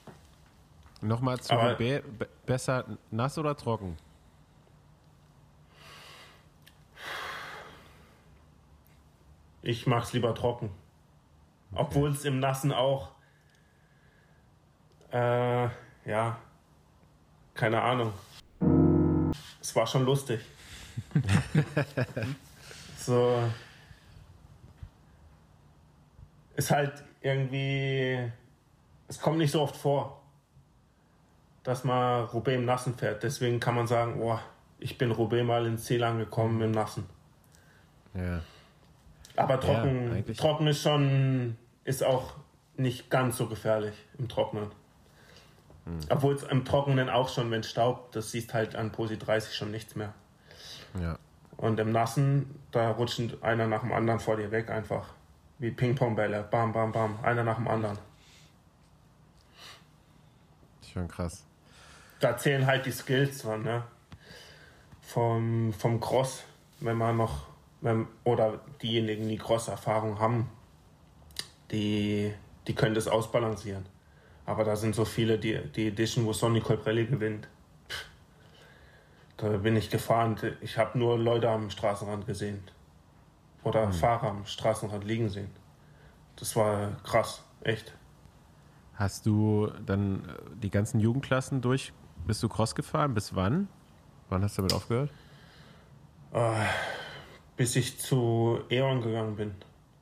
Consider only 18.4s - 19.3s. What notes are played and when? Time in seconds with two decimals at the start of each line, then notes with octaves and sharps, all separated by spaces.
18.60 F1 F2 D#3 A#3